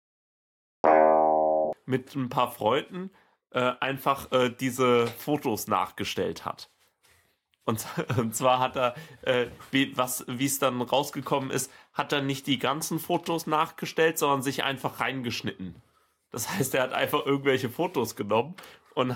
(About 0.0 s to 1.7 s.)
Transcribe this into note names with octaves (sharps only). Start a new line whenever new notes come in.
D#2